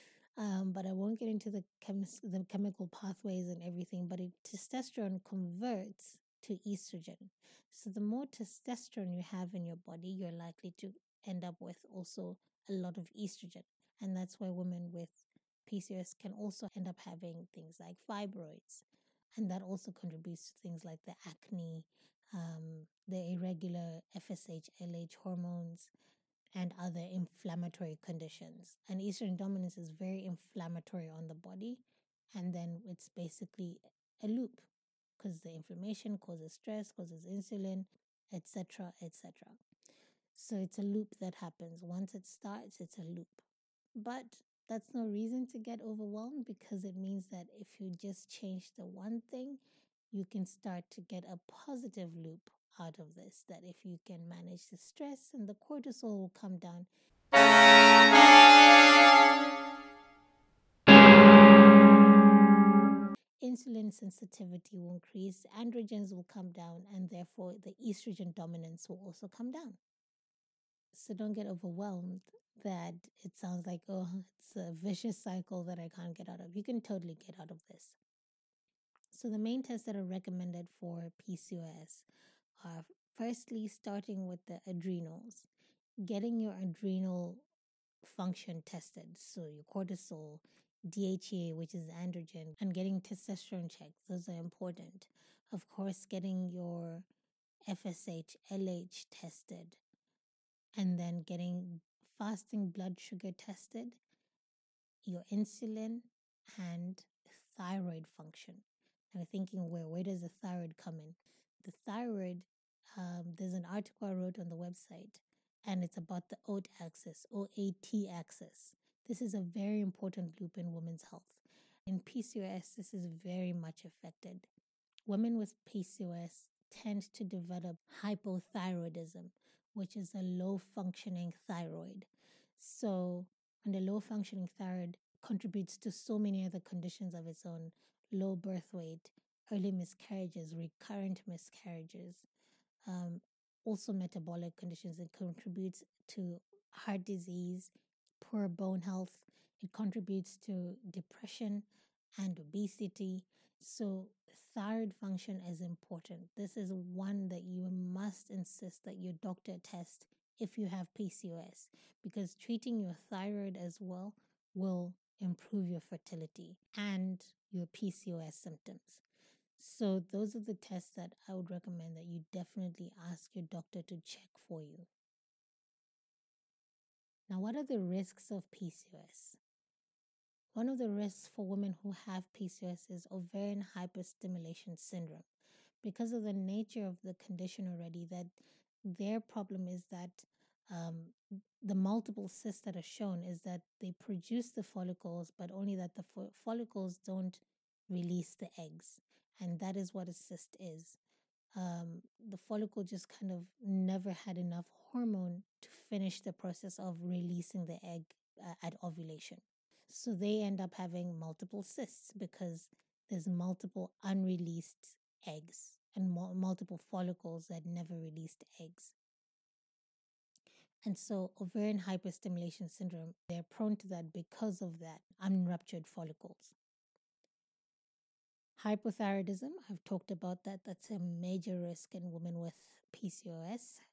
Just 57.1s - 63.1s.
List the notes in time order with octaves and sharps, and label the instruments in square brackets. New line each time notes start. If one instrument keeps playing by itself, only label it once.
[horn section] C#3 A3 C#4 F5 A#5
C#4 D4 G#4 F5
[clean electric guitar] G3 G#3 C#4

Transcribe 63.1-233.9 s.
insulin sensitivity will increase, androgens will come down, and therefore the estrogen dominance will also come down. So don't get overwhelmed that it sounds like, oh, it's a vicious cycle that I can't get out of. You can totally get out of this. So, the main tests that are recommended for PCOS are firstly starting with the adrenals, getting your adrenal function tested. So, your cortisol, DHEA, which is androgen, and getting testosterone checked. Those are important. Of course, getting your FSH, LH tested, and then getting fasting blood sugar tested, your insulin, and thyroid function. I'm thinking, where where does the thyroid come in? The thyroid, um, there's an article I wrote on the website, and it's about the OAT axis, OAT axis. This is a very important loop in women's health. In PCOS, this is very much affected. Women with PCOS tend to develop hypothyroidism, which is a low functioning thyroid. So, and the low functioning thyroid contributes to so many other conditions of its own, low birth weight, early miscarriages, recurrent miscarriages, um, also metabolic conditions. It contributes to heart disease, poor bone health. It contributes to depression and obesity. So, thyroid function is important. This is one that you must insist that your doctor test if you have PCOS, because treating your thyroid as well will improve your fertility and your PCOS symptoms. So, those are the tests that I would recommend that you definitely ask your doctor to check for you. Now, what are the risks of PCOS? One of the risks for women who have PCOS is ovarian hyperstimulation syndrome. Because of the nature of the condition already, that their problem is that um, the multiple cysts that are shown is that they produce the follicles, but only that the fo- follicles don't release the eggs. And that is what a cyst is. Um, the follicle just kind of never had enough hormone to finish the process of releasing the egg uh, at ovulation. So they end up having multiple cysts because there's multiple unreleased eggs and mo- multiple follicles that never released eggs. And so, ovarian hyperstimulation syndrome, they're prone to that because of that unruptured follicles. Hypothyroidism, I've talked about that. That's a major risk in women with PCOS.